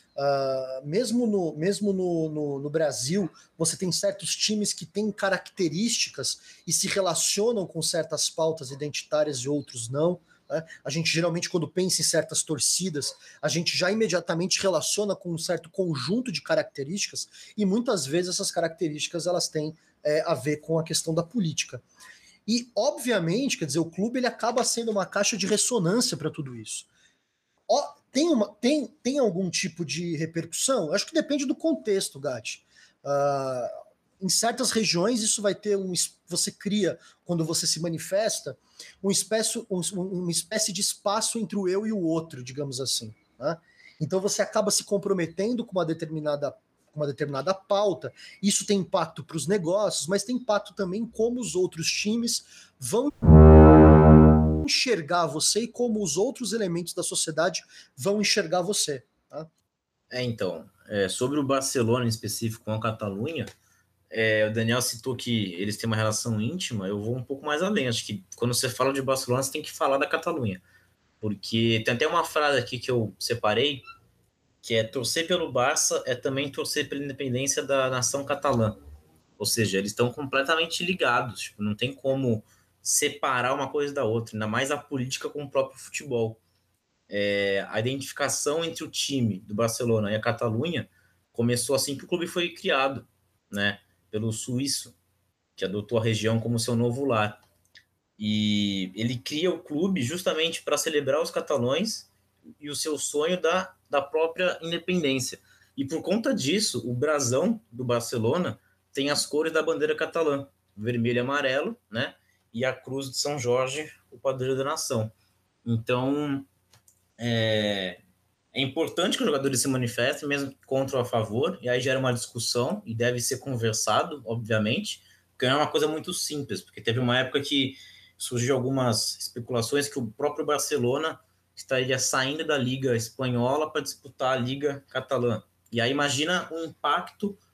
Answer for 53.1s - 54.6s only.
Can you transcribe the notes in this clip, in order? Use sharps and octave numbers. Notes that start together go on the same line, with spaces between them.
D#2